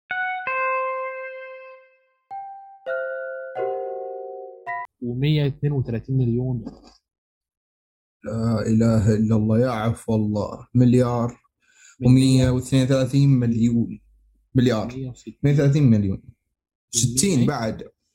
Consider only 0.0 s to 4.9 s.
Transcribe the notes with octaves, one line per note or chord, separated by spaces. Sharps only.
F#5
C5
G5
C5 E5 F6 F#6
F#4 G4 A#4 C5 D#5 F#5
F5 B5 A#6 B6